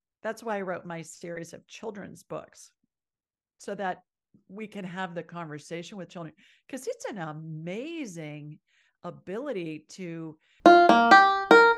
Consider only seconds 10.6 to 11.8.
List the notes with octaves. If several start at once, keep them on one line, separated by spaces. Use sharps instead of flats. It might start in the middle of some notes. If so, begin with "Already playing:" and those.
F4
A#3
G4
A#4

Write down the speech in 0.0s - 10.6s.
that's why I wrote my series of children's books so that we can have the conversation with children because it's an amazing ability to